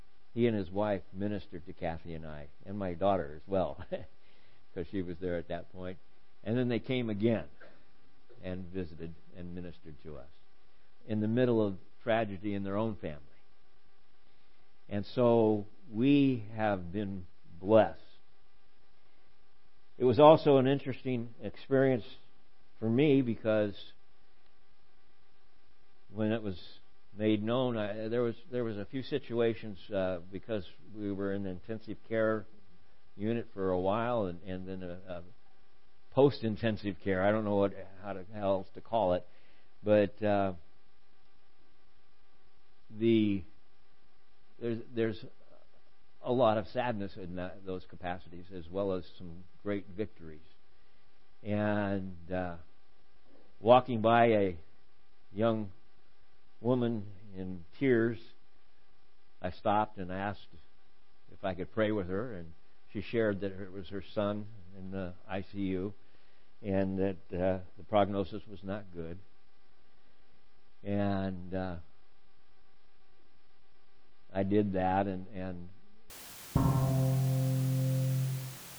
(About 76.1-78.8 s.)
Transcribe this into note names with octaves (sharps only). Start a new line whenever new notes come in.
C3 F3 C4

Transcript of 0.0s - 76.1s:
he and his wife ministered to Kathy and I, and my daughter as well, because she was there at that point. And then they came again and visited and ministered to us in the middle of tragedy in their own family. And so we have been blessed. It was also an interesting experience for me because when it was made known. I, there was there was a few situations uh, because we were in the intensive care unit for a while, and, and then a, a post intensive care. I don't know what how, to, how else to call it, but uh, the there's there's a lot of sadness in that, those capacities, as well as some great victories. And uh, walking by a young woman in tears, I stopped and asked if I could pray with her, and she shared that it was her son in the ICU and that uh, the prognosis was not good. And uh, I did that, and, and